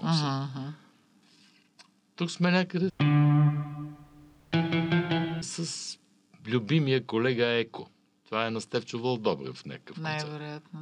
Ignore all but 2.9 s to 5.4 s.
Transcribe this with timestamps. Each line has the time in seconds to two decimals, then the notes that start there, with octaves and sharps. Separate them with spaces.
3.01 D3
4.54 E3
4.72 E3
4.92 F3
5.11 E3